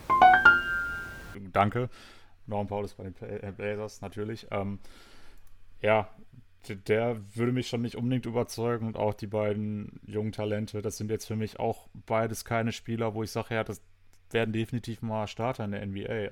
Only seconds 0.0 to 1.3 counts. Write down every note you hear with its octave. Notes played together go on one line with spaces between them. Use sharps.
C6
F#5
G6
F6